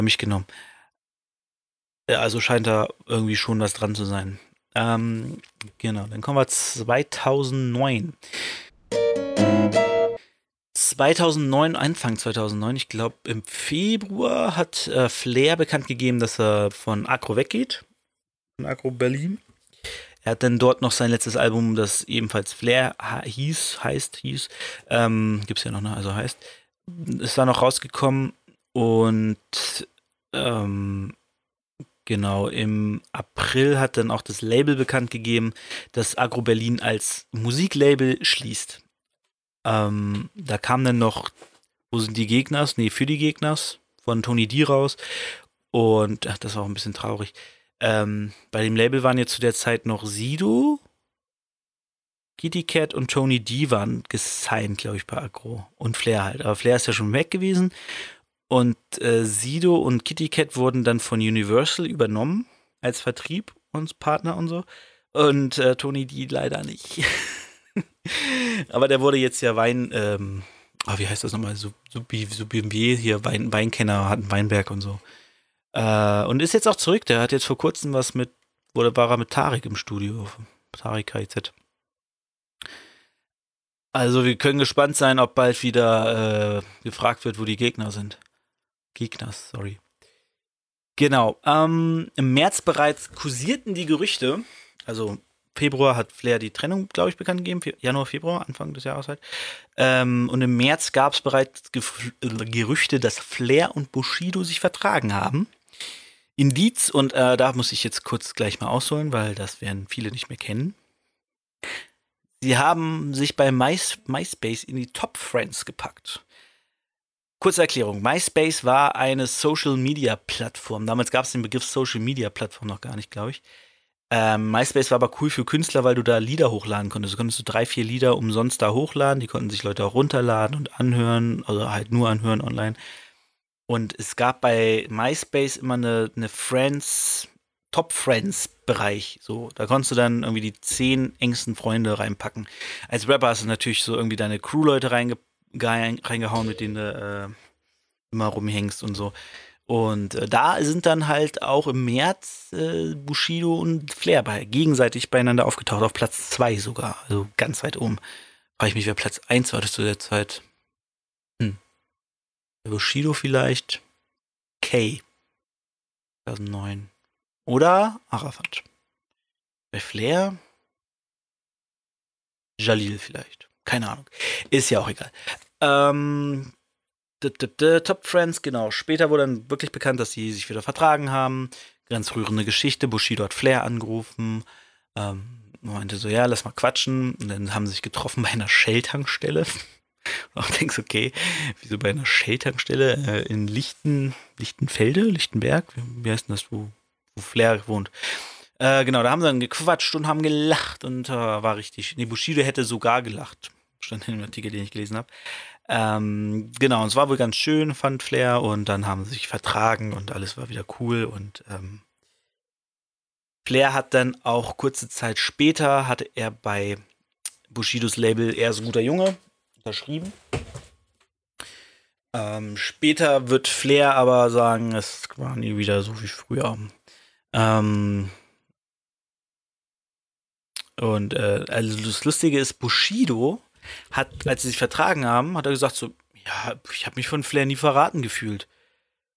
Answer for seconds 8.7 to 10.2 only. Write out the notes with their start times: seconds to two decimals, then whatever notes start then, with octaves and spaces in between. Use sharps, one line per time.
8.92 A#4 B4 D5
9.16 C#4
9.37 G#2 B2 G#3 C4 C#4 E4
9.72 A#2 A#3 E4 E5 A#5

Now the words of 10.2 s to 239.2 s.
2009, Anfang 2009, ich glaube im Februar hat äh, Flair bekannt gegeben, dass er von Agro weggeht. Von Agro Berlin. Er hat dann dort noch sein letztes Album, das ebenfalls Flair hieß, heißt, hieß, ähm, gibt's ja noch, ne? Also heißt, ist da noch rausgekommen und ähm, genau, im April hat dann auch das Label bekannt gegeben, dass Agro Berlin als Musiklabel schließt. Ähm, da kam dann noch, wo sind die Gegners? Nee, für die Gegners von Tony D raus. Und ach, das war auch ein bisschen traurig. Ähm, bei dem Label waren jetzt zu der Zeit noch Sido, Kitty Cat und Tony D waren gesigned, glaube ich, bei Agro. Und Flair halt. Aber Flair ist ja schon weg gewesen. Und äh, Sido und Kitty Cat wurden dann von Universal übernommen als Vertrieb und Partner und so. Und äh, Tony D leider nicht. Aber der wurde jetzt ja Wein, ähm, oh, wie heißt das nochmal? So, so, so BMW, hier Wein, Weinkenner, hat einen Weinberg und so. Äh, und ist jetzt auch zurück. Der hat jetzt vor kurzem was mit, oder war er mit Tarek im Studio? Tarek KZ. Also wir können gespannt sein, ob bald wieder äh, gefragt wird, wo die Gegner sind. Gegners, sorry. Genau. Ähm, Im März bereits kursierten die Gerüchte, also Februar hat Flair die Trennung, glaube ich, bekannt gegeben. Januar, Februar, Anfang des Jahres halt. Ähm, und im März gab es bereits Gerüchte, dass Flair und Bushido sich vertragen haben. Indiz, und äh, da muss ich jetzt kurz gleich mal ausholen, weil das werden viele nicht mehr kennen. Sie haben sich bei My MySpace in die Top Friends gepackt. Kurze Erklärung. MySpace war eine Social Media Plattform. Damals gab es den Begriff Social Media Plattform noch gar nicht, glaube ich. Ähm, MySpace war aber cool für Künstler, weil du da Lieder hochladen konntest. Du konntest du drei, vier Lieder umsonst da hochladen. Die konnten sich Leute auch runterladen und anhören, also halt nur anhören online. Und es gab bei MySpace immer eine, eine Friends, Top Friends Bereich. So, da konntest du dann irgendwie die zehn engsten Freunde reinpacken. Als Rapper hast du natürlich so irgendwie deine Crew-Leute reinge reingehauen, mit denen du äh, immer rumhängst und so. Und äh, da sind dann halt auch im März äh, Bushido und Flair bei, gegenseitig beieinander aufgetaucht, auf Platz zwei sogar, also ganz weit oben. Frage ich mich, wer Platz eins war das zu der Zeit. Hm. Bushido vielleicht. K. 2009. Oder Arafat. Bei Flair. Jalil vielleicht. Keine Ahnung. Ist ja auch egal. Ähm, Top Friends, genau. Später wurde dann wirklich bekannt, dass sie sich wieder vertragen haben. Ganz rührende Geschichte. Bushido hat Flair angerufen. Ähm, meinte so, ja, lass mal quatschen. Und dann haben sie sich getroffen bei einer Shell-Tankstelle. auch denkst, okay, wie so bei einer Shell-Tankstelle äh, in Lichten, Lichtenfelde, Lichtenberg, wie heißt denn das, wo, wo Flair wohnt? Äh, genau, da haben sie dann gequatscht und haben gelacht und äh, war richtig. Nee, Bushido hätte sogar gelacht. Stand in dem Artikel, den ich gelesen habe. Ähm, genau, und es war wohl ganz schön, fand Flair, und dann haben sie sich vertragen und alles war wieder cool und ähm, Flair hat dann auch kurze Zeit später, hatte er bei Bushidos Label Er ist ein guter Junge unterschrieben. Ähm, später wird Flair aber sagen, es war nie wieder so wie früher. Ähm, und äh, also das Lustige ist, Bushido hat, als sie sich vertragen haben, hat er gesagt so, ja, ich habe mich von Flair nie verraten gefühlt.